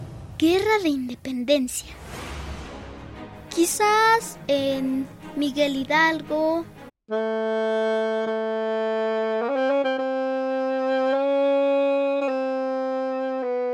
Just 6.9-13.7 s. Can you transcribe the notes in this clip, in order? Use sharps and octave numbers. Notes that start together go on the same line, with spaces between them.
A3
A3
A#3
C#4
C4
C#4
C4
C4
C#4
C#4
C4
B3